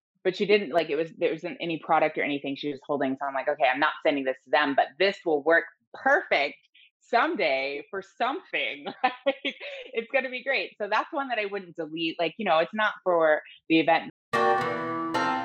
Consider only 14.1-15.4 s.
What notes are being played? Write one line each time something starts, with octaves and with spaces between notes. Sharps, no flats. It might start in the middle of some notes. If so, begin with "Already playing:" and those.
A#3 D4 F#4 G5
E3 B3
C4 F4 A4 A#4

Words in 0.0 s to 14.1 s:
but she didn't like it was there wasn't any product or anything she was holding so i'm like okay i'm not sending this to them but this will work perfect someday for something. It's going to be great. So that's one that i wouldn't delete like you know it's not for the event